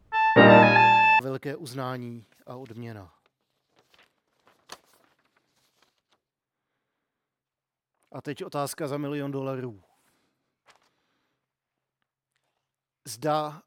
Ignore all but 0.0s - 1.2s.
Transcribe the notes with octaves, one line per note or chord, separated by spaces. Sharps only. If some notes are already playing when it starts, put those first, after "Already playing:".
A5
A#2 G3 A#3 D#4 A#5
A5
G#5
A5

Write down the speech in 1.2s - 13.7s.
velké uznání a odměna. A teď otázka za milion dolarů. Zda